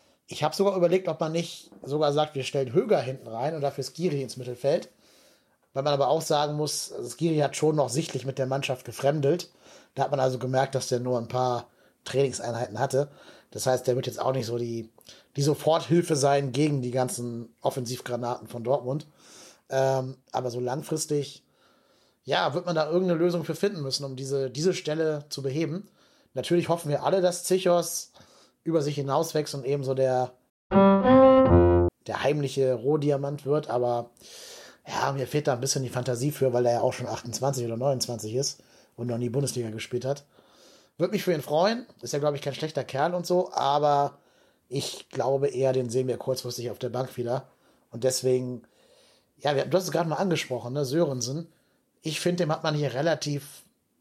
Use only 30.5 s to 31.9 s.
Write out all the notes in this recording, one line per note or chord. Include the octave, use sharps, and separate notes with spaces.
G3
C4
F2